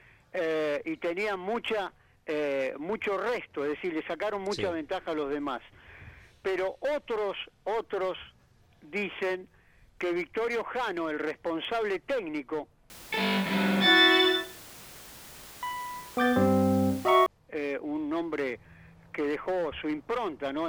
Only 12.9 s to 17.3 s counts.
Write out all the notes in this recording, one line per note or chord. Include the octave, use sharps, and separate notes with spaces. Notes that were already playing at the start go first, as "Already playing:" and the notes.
G3 A4
F2 G3
E4 F#4 A6
B5
B3 D6 G6 A6
G2 G3 C4
F#4 D#5 E5 A#5 C#6